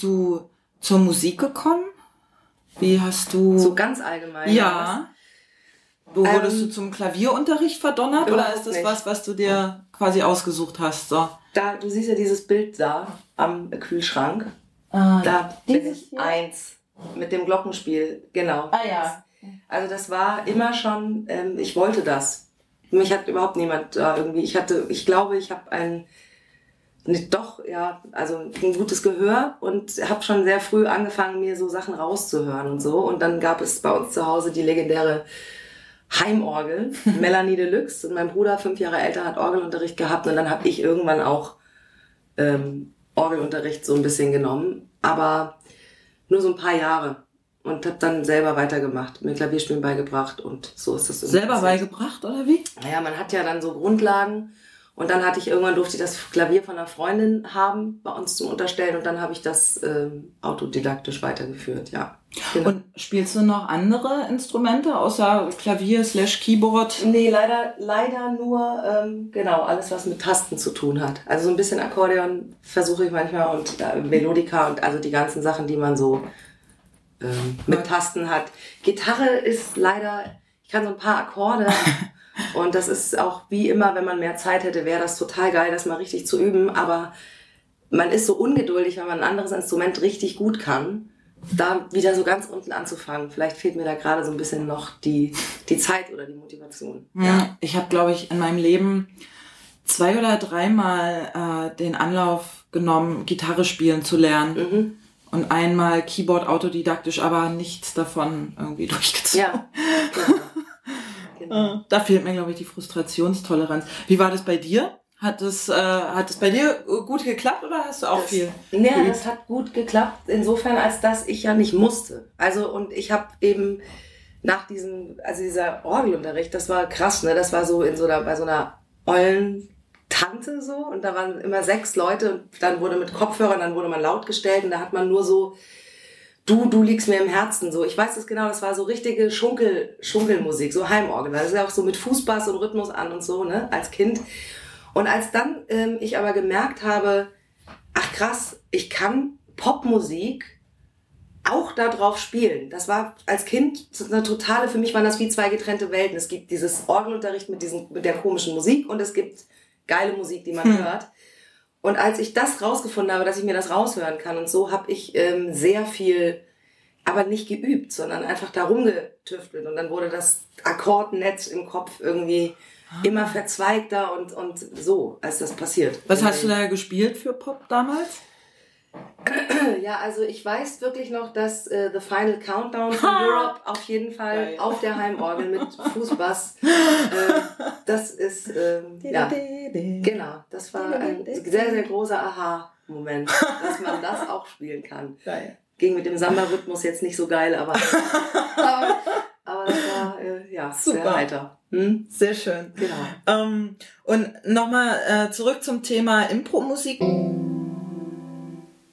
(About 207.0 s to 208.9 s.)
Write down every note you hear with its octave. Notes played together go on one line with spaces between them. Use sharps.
E3 F#3 C4 E4 F4